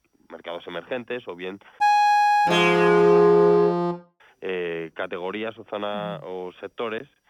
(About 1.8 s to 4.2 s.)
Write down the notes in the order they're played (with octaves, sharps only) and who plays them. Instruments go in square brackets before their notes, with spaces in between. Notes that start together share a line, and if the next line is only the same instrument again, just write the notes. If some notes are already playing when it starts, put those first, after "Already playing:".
[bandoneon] G#5
[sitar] G#2 G#3 [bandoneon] F3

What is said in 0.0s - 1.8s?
mercados emergentes o bien